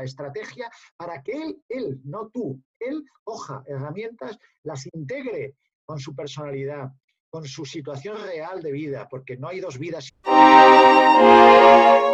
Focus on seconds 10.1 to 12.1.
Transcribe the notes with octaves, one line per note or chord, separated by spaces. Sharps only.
C4 D#4 G4 A#5
A#3 F4 G#4 C5
C#5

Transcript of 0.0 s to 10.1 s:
estrategia para que él, él, no tú, él coja herramientas, las integre con su personalidad, con su situación real de vida, porque no hay dos vidas